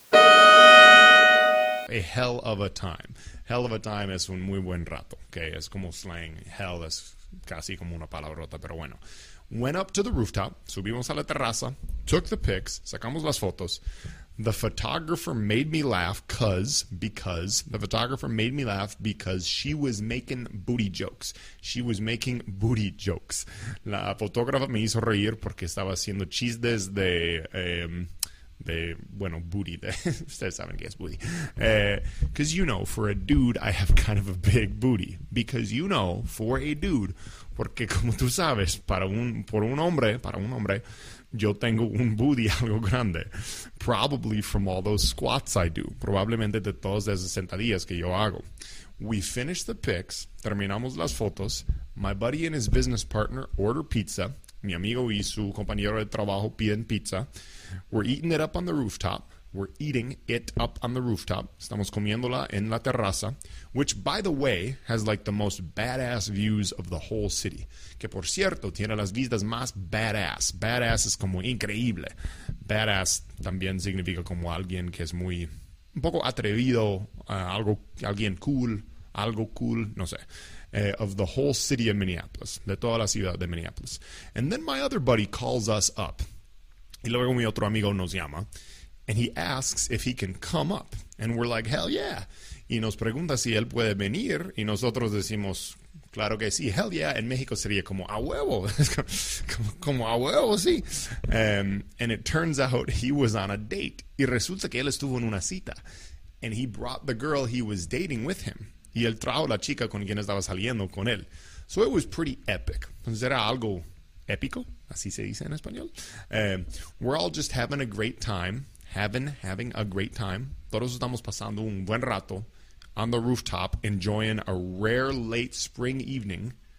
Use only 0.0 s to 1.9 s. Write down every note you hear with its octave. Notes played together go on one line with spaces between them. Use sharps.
D#5 F#5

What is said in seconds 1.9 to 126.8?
A hell of a time. Hell of a time es un muy buen rato, que es como slang. Hell es casi como una palabrota, pero bueno. Went up to the rooftop, subimos a la terraza, took the pics, sacamos las fotos. The photographer made me laugh cause because the photographer made me laugh because she was making booty jokes. She was making booty jokes. La fotógrafa me hizo reír porque estaba haciendo chistes de eh, de bueno booty de, ustedes saben que es booty. Because uh, you know for a dude I have kind of a big booty. Because you know for a dude porque como tú sabes para un por un hombre para un hombre yo tengo un booty algo grande. Probably from all those squats I do. Probablemente de todas esas sentadillas que yo hago. We finished the pics terminamos las fotos. My buddy and his business partner order pizza. Mi amigo y su compañero de trabajo piden pizza We're eating it up on the rooftop. We're eating it up on the rooftop. Estamos comiéndola en la terraza, which, by the way, has like the most badass views of the whole city. Que por cierto, tiene las vistas más badass. Badass es como increíble. Badass también significa como alguien que es muy, un poco atrevido, uh, algo, alguien cool, algo cool, no sé. Uh, of the whole city of Minneapolis, de toda la ciudad de Minneapolis. And then my other buddy calls us up. Y luego mi otro amigo nos llama and he asks if he can come up. And we're like, hell yeah. Y nos pregunta si él puede venir y nosotros decimos, claro que sí, hell yeah. En México sería como a huevo, como, como a huevo, sí. Um, and it turns out he was on a date. Y resulta que él estuvo en una cita. And he brought the girl he was dating with him. Y él trajo la chica con quien estaba saliendo con él. So it was pretty epic. Entonces era algo épico, así se dice en español. Uh, we're all just having a great time, having, having a great time. Todos estamos pasando un buen rato on the rooftop, enjoying a rare late spring evening